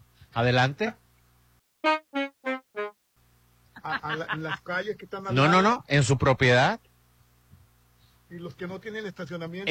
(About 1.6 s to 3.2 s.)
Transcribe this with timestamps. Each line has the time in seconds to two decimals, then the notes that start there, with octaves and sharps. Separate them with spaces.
1.84 D#4
2.14 C#4
2.45 C4
2.76 G#3